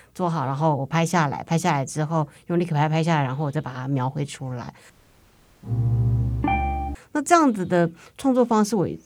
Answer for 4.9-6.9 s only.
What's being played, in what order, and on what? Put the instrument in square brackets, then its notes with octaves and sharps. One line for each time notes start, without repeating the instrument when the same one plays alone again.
[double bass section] C2 A#2
[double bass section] C#2 [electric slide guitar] D4 G5